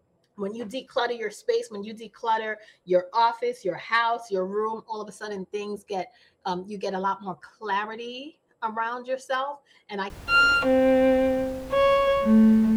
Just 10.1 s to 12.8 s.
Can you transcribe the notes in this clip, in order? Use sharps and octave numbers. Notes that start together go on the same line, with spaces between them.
F6
C4
C#5
A3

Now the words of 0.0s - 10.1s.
when you declutter your space, when you declutter your office, your house, your room, all of a sudden things get, um, you get a lot more clarity around yourself. And I